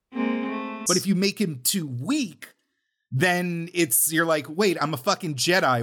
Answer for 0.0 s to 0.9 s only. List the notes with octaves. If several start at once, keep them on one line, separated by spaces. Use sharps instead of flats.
G#3 A#3 C4
A3